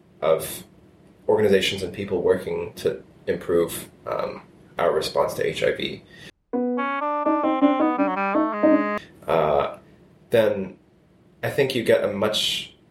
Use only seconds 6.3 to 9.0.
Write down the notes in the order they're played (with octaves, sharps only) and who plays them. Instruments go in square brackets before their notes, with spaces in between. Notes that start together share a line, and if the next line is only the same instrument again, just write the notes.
[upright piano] B3
[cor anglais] C#4
D4
[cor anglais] D4 [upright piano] D#4
[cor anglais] C4 [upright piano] D#4
[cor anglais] C4 [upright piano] D4
[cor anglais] B3 [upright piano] D#4
[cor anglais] G3 [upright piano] D4
[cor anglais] F#3
G3
[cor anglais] A3 [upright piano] D#4
[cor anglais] G#3
[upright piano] D#4
D4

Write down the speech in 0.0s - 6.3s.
of organizations and people working to improve um, our response to HIV,